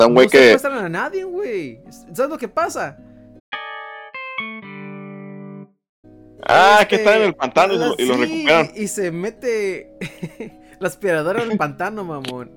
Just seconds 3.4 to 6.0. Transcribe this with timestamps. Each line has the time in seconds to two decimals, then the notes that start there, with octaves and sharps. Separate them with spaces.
3.53 A4 D5 D#5 G#5
4.14 C5
4.38 A3 C#6
4.62 D3 G3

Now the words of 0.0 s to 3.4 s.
un güey no que. secuestran a nadie, güey. ¿Sabes lo que pasa?